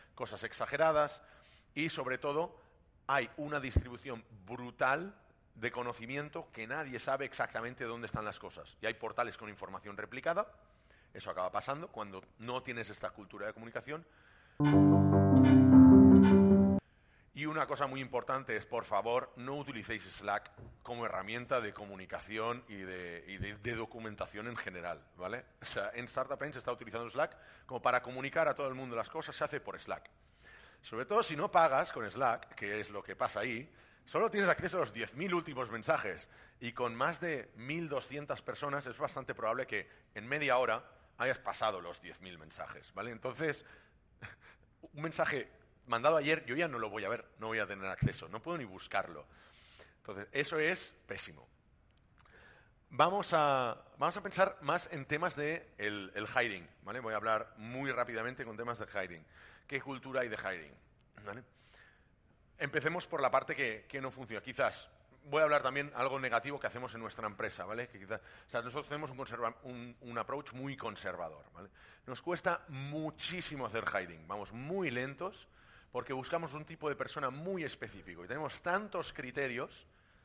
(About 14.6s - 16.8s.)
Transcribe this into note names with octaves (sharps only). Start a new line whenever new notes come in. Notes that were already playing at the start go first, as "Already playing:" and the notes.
Already playing: D3
G2
G2
G2
C3
C3
F2
G3
G3
G3
G3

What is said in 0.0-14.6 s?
cosas exageradas. Y sobre todo, hay una distribución brutal de conocimiento que nadie sabe exactamente dónde están las cosas. Y hay portales con información replicada. Eso acaba pasando cuando no tienes esta cultura de comunicación.